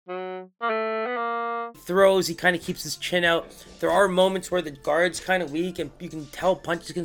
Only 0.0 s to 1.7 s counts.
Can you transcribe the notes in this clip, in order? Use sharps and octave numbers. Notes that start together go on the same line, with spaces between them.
F#3
A#3
A3
B3
A#3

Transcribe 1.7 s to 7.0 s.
throws, he kind of keeps his chin out. There are moments where the guard's kind of weak, and you can tell punches can